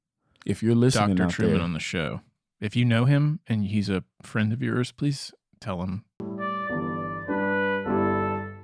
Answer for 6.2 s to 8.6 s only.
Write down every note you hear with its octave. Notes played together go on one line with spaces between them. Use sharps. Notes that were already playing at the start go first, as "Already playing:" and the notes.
Already playing: A2 G3 E4
D5
G1 G2 E3 D5
G2 G3 D4 B4
G1 G2 G3 E4 A4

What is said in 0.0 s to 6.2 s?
if you're listening Doctor out Trueman, there, on the show. If you know him and he's a friend of yours, please tell him.